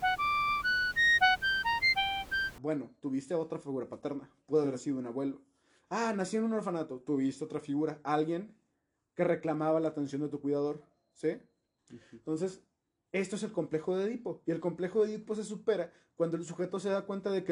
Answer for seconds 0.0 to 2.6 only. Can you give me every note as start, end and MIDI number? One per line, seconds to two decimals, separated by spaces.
0.02 0.14 78
0.18 0.61 86
0.64 0.91 90
0.96 1.17 94
1.21 1.34 78
1.42 1.62 91
1.64 1.80 82
1.81 1.92 96
1.96 2.22 79
2.32 2.47 91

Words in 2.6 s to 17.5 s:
Bueno, tuviste otra figura paterna. Puede haber sido un abuelo. Ah, nací en un orfanato. Tuviste otra figura. Alguien que reclamaba la atención de tu cuidador. ¿Sí? Entonces, esto es el complejo de Edipo. Y el complejo de Edipo se supera cuando el sujeto se da cuenta de que